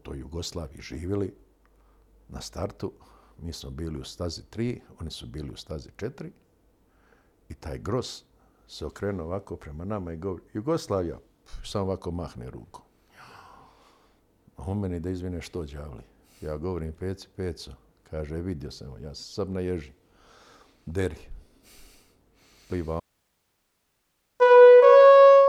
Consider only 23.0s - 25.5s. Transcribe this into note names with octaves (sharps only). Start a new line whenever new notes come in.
B4
C#5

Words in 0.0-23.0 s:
toj Jugoslaviji živjeli na startu, mi smo bili u stazi 3, oni su bili u stazi 4 i taj Gros se okrenuo ovako prema nama i govori, Jugoslavija, samo ovako mahne rukom. On meni da izvine što đavli. Ja govorim peci, peco. Kaže, vidio sam, ja sam sad na ježi. Deri. Pliva